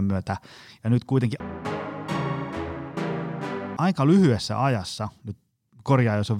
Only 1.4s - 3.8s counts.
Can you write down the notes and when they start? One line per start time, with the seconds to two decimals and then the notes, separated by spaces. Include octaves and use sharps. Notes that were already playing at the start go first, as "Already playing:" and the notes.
Already playing: E2 C#3 G3 B3
1.65 G#2 D#3 G#3 C#4
2.08 D#2 C#3 E3 G3 C#4 A#5 C#6
2.53 E2 C#3 E3
2.97 C#3 E3 G3 A#3
3.41 G2 G3 B3